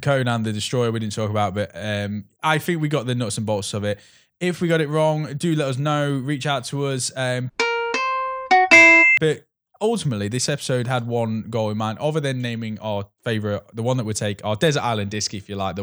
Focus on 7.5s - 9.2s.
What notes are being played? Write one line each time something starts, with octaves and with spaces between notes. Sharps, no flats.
A#4
C5
F#4
E4 C7 E7